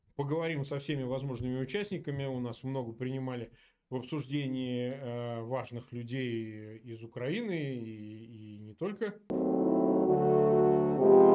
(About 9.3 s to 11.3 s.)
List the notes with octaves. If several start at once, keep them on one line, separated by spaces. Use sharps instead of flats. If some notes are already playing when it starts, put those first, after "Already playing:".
Already playing: D#2 D#3 F#3 A3 C4
E4
D2 D3 F#3 A3 F#4
F#4
C3 F3 G#3 B3 G4